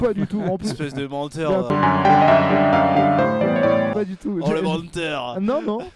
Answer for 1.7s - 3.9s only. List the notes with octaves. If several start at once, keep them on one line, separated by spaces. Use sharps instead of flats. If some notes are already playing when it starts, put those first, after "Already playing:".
Already playing: F#2 D3 G3 C6
F#2 G#5
D3 G3 G5
D#5
F#2 E5
D3 G3
F#2 F5
D3 G3 F5
A2 C5
E3 G3 B3 D5
C#5
A2 D5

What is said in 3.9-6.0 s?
Pas du tout. Oh, le menteur Non, non.